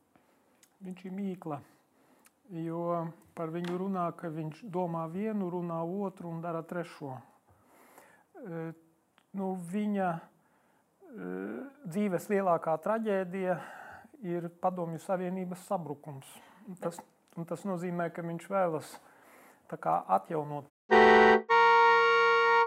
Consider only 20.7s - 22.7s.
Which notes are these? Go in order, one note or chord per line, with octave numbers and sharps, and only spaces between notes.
A3 F#4 G4 B4 A#5 G6
A#4 A#5 C#6